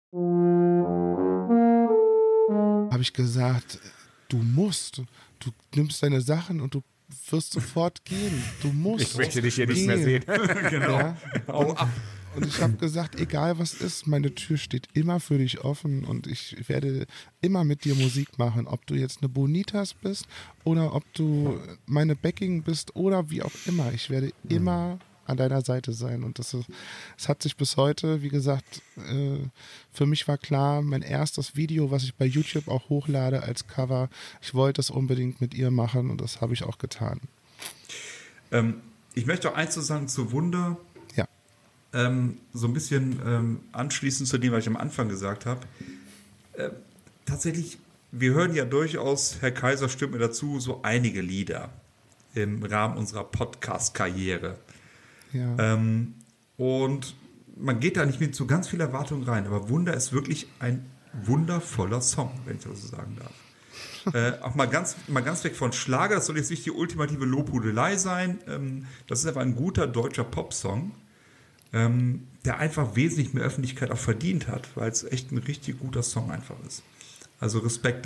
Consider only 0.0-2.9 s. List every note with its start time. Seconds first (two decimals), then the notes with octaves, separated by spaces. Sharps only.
0.14 F3
0.82 F2
1.15 F#2
1.48 A#3
1.88 A4
2.48 G#3